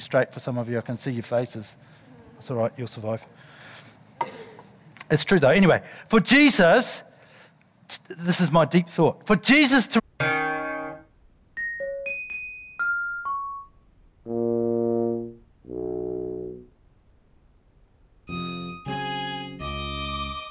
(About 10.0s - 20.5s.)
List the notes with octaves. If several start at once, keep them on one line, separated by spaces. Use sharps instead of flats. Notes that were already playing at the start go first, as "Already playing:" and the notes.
D#3 C#4
A#6
C#5
D#7
D#7
F6
C#6
A#2
B1
F2 C3 D#6
C#3 F#3 C4 G#4 G#5
C#2 D#5 D6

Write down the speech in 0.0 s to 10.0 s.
straight for some of you? I can see your faces. It's all right, you'll survive. It's true though. Anyway, for Jesus, this is my deep thought. For Jesus to